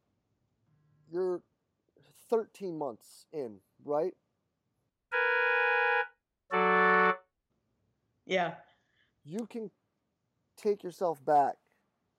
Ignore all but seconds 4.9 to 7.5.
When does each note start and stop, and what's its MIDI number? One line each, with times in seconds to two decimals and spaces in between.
5.12 6.01 70
5.12 6.01 71
5.12 6.01 80
6.52 7.10 54
6.52 7.10 66
6.52 7.10 69
6.52 7.10 74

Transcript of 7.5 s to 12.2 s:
Yeah. You can take yourself back